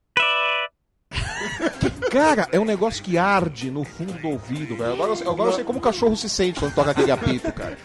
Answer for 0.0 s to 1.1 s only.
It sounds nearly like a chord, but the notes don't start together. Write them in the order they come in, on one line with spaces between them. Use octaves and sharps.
B4 E5 D5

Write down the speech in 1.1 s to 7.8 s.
Cara, é um negócio que arde no fundo do ouvido, velho. Agora, eu sei- agora eu sei como o cachorro se sente quando toca aquele apito, cara.